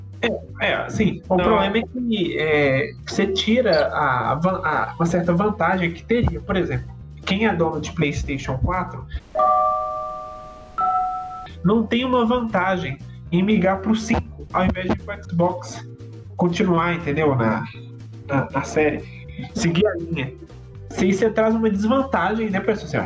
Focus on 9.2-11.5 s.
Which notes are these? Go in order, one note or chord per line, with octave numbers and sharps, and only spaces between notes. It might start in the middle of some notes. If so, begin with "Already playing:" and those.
D#5 F#5 D6
F#5 E6